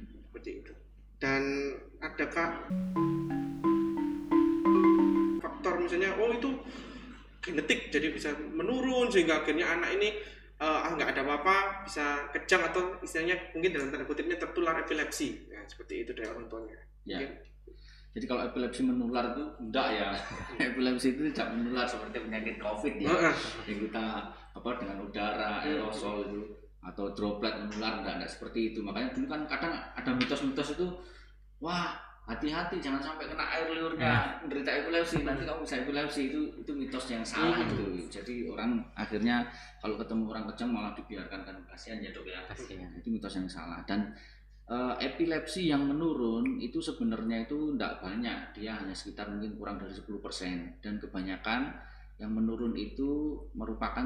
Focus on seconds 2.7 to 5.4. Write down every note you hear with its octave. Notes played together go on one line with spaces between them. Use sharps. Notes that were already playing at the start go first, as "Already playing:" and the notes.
Already playing: F#3
D3 E4
C#4
G3 E4
D4
D4 E4
G3 E4
F#4
E4
G3 D4
E4